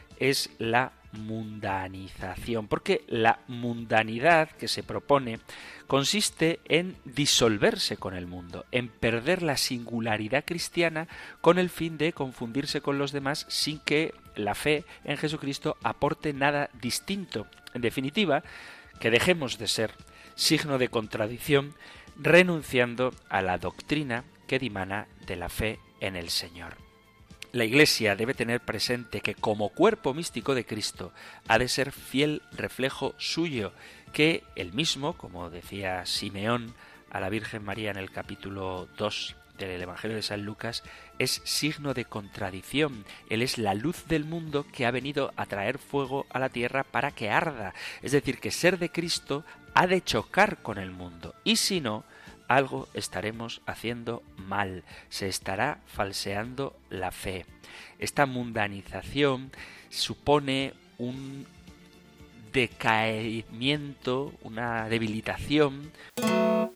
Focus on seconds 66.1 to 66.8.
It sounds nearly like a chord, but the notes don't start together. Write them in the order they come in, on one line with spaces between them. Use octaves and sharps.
B3 A3 F#3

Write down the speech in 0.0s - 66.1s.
es la mundanización, porque la mundanidad que se propone consiste en disolverse con el mundo, en perder la singularidad cristiana con el fin de confundirse con los demás sin que la fe en Jesucristo aporte nada distinto. En definitiva, que dejemos de ser signo de contradicción renunciando a la doctrina que dimana de la fe en el Señor. La Iglesia debe tener presente que como cuerpo místico de Cristo ha de ser fiel reflejo suyo, que el mismo, como decía Simeón a la Virgen María en el capítulo 2 del Evangelio de San Lucas, es signo de contradicción. Él es la luz del mundo que ha venido a traer fuego a la tierra para que arda. Es decir, que ser de Cristo ha de chocar con el mundo. Y si no, algo estaremos haciendo mal, se estará falseando la fe. Esta mundanización supone un decaimiento, una debilitación,